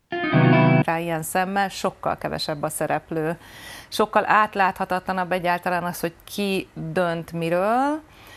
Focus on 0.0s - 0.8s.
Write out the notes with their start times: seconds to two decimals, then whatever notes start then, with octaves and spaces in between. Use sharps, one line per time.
0.12 F4
0.24 D#4
0.32 C3 D#3 F#3 B3 E4
0.45 F4
0.53 E4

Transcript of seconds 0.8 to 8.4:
rá ilyen szemmel, sokkal kevesebb a szereplő. Sokkal átláthatatlanabb egyáltalán az, hogy ki dönt miről,